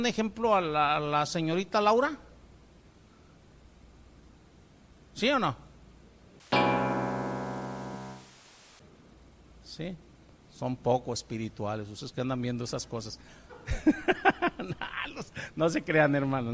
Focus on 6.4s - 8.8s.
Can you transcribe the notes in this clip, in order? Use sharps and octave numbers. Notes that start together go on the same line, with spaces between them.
C2 B2 C#4 E4 D7